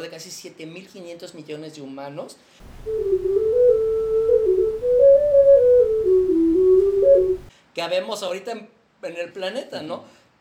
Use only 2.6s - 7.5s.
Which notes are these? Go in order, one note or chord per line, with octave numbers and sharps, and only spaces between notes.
A4
G4
F#4
G4
A4
B4
A4
B4
A4
F#4
A4
B4
C#5
D5
C#5
C#5
B4
A4
F#4
E4
F#4
G4
G4
C#5
F#4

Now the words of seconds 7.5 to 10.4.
que habemos ahorita en, en el planeta, ¿no?